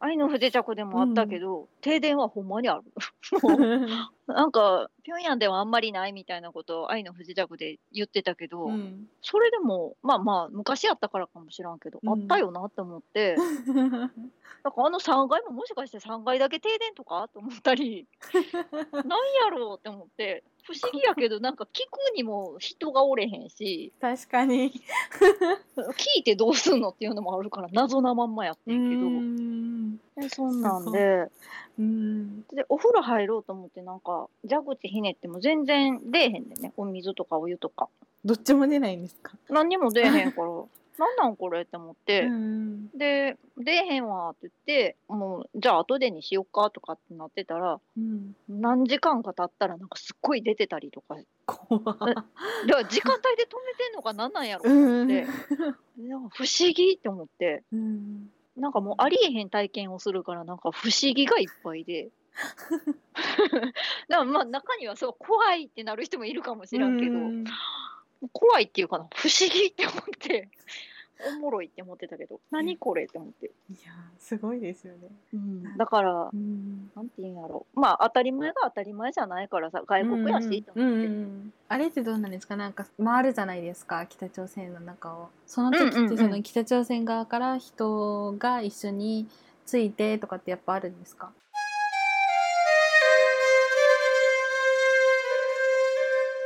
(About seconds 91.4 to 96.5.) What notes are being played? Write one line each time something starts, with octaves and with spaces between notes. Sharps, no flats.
G#5
G5
F5
D#5
C5
C5
C5
D5
C5
C5
C5
C5
B4
D5
C5
C5
D5
C5